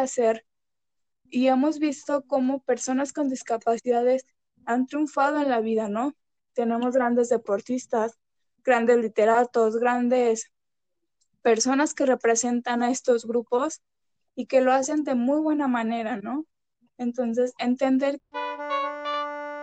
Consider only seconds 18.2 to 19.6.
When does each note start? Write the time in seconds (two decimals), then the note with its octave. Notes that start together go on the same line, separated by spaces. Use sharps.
18.34 D4 B4
18.58 D4
18.70 C#5
18.82 D4
19.05 D5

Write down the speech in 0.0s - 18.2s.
hacer. Y hemos visto cómo personas con discapacidades han triunfado en la vida, ¿no? Tenemos grandes deportistas, grandes literatos, grandes personas que representan a estos grupos y que lo hacen de muy buena manera, ¿no? Entonces, entender